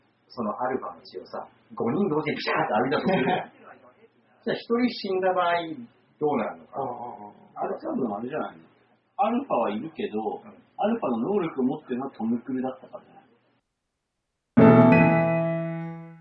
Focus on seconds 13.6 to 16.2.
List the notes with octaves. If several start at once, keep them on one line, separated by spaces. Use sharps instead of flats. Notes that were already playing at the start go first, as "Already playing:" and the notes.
B2 E3 A3 C#4 A4
E3 B6 D#7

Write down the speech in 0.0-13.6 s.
そのアルファの血をさ、5人同時にピシャーって浴びたとするじゃん。じゃあ1人死んだ場合、どうなるのか。あれ多分あれじゃないの？アルファはいるけど、アルファの能力を持ってるのはトム・クルーだったからじゃない？